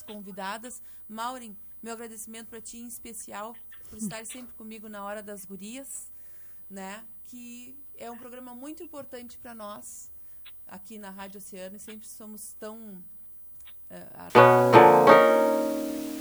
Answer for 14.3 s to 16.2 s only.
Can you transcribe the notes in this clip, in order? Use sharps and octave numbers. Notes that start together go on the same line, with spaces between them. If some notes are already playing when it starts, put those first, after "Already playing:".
B2 B3 C#4
D3 F3 A#3 C4
C#4 D#4 A#4